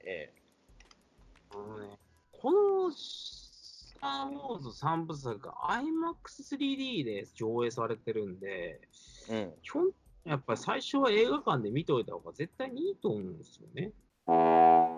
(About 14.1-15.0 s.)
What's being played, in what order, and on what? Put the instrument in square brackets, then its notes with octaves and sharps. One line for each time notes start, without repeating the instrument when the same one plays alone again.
[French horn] E2 [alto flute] F#5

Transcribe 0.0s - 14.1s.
えあのね、このスター・ウォーズ3部作が IMAX3D で上映されてるんで、えうん。基本、やっぱり最初は映画館で見ておいた方が絶対にいいと思うんですよね。